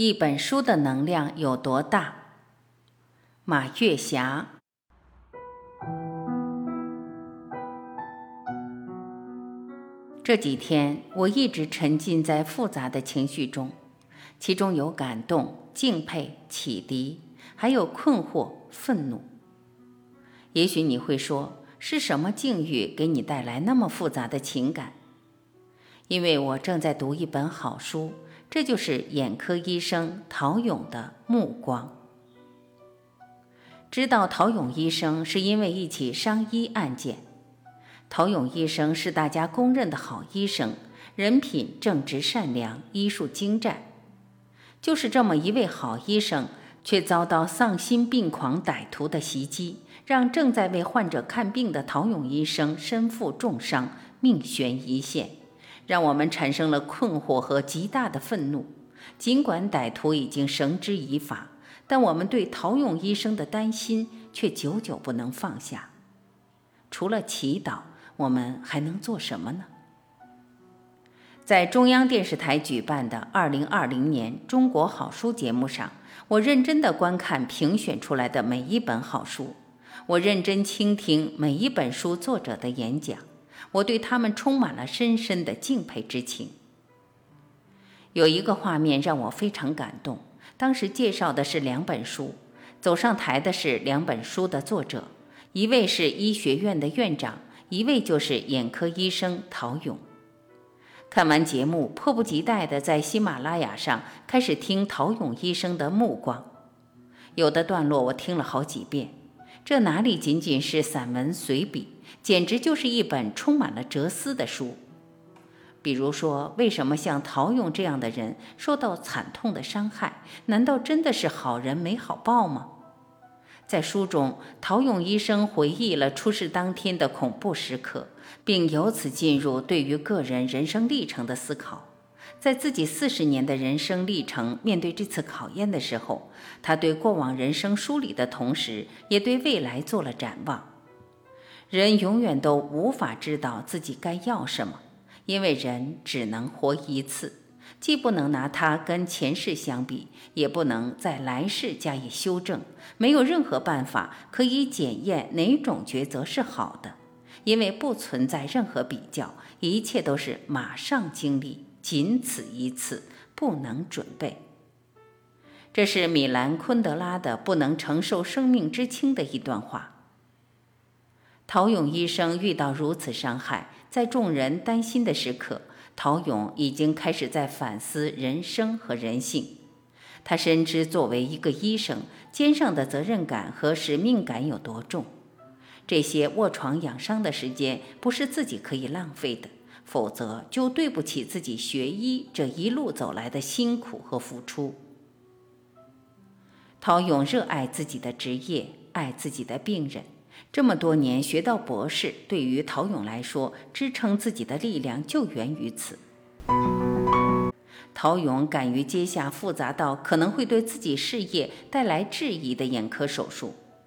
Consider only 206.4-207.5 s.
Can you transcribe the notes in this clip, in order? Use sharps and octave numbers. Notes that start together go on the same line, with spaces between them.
B2 B5
F#3
B2
F#3
B5
B2 C#6
F#3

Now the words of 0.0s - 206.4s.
一本书的能量有多大？马月霞。这几天我一直沉浸在复杂的情绪中，其中有感动、敬佩、启迪，还有困惑、愤怒。也许你会说，是什么境遇给你带来那么复杂的情感？因为我正在读一本好书。这就是眼科医生陶勇的目光。知道陶勇医生是因为一起伤医案件。陶勇医生是大家公认的好医生，人品正直善良，医术精湛。就是这么一位好医生，却遭到丧心病狂歹徒的袭击，让正在为患者看病的陶勇医生身负重伤，命悬一线。让我们产生了困惑和极大的愤怒。尽管歹徒已经绳之以法，但我们对陶勇医生的担心却久久不能放下。除了祈祷，我们还能做什么呢？在中央电视台举办的二零二零年中国好书节目上，我认真地观看评选出来的每一本好书，我认真倾听每一本书作者的演讲。我对他们充满了深深的敬佩之情。有一个画面让我非常感动。当时介绍的是两本书，走上台的是两本书的作者，一位是医学院的院长，一位就是眼科医生陶勇。看完节目，迫不及待地在喜马拉雅上开始听陶勇医生的目光。有的段落我听了好几遍，这哪里仅仅是散文随笔？简直就是一本充满了哲思的书。比如说，为什么像陶勇这样的人受到惨痛的伤害？难道真的是好人没好报吗？在书中，陶勇医生回忆了出事当天的恐怖时刻，并由此进入对于个人人生历程的思考。在自己四十年的人生历程面对这次考验的时候，他对过往人生梳理的同时，也对未来做了展望。人永远都无法知道自己该要什么，因为人只能活一次，既不能拿它跟前世相比，也不能在来世加以修正，没有任何办法可以检验哪种抉择是好的，因为不存在任何比较，一切都是马上经历，仅此一次，不能准备。这是米兰昆德拉的《不能承受生命之轻》的一段话。陶勇医生遇到如此伤害，在众人担心的时刻，陶勇已经开始在反思人生和人性。他深知作为一个医生，肩上的责任感和使命感有多重。这些卧床养伤的时间不是自己可以浪费的，否则就对不起自己学医这一路走来的辛苦和付出。陶勇热爱自己的职业，爱自己的病人。这么多年学到博士，对于陶勇来说，支撑自己的力量就源于此。